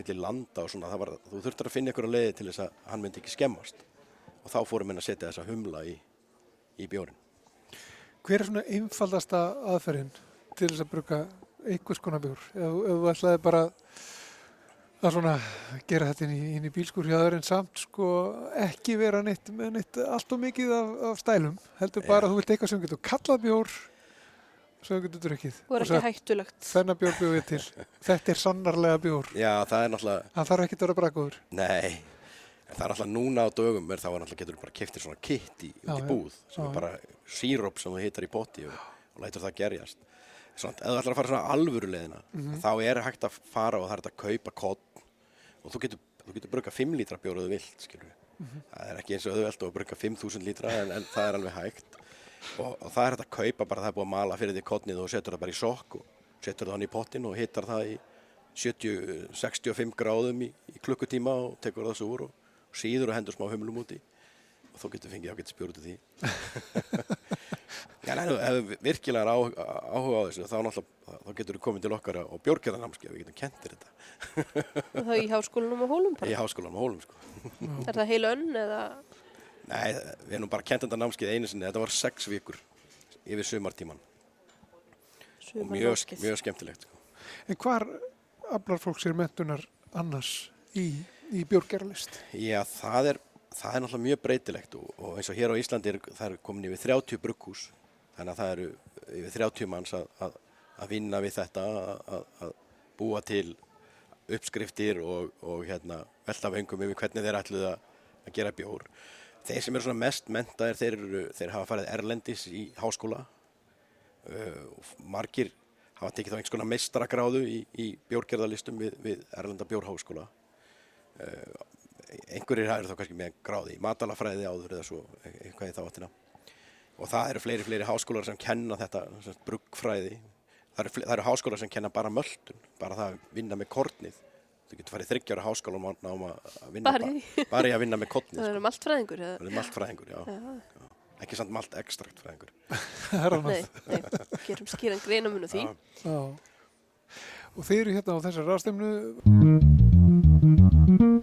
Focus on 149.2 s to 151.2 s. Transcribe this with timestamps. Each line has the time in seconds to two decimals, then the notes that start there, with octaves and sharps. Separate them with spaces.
149.26 G#2
149.41 D#3
149.61 D2
149.79 A#1
149.92 F2
150.07 F3
150.23 D#2
150.42 D#3
150.58 F#2
150.72 D#2
150.88 F#3
151.00 A#3